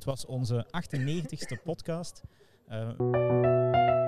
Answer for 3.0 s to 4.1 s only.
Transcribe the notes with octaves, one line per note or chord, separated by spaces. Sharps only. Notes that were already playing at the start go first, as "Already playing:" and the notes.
Already playing: B2
D5
B2
E5
B2 F5
E5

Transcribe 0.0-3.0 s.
was onze 98ste podcast. Uh,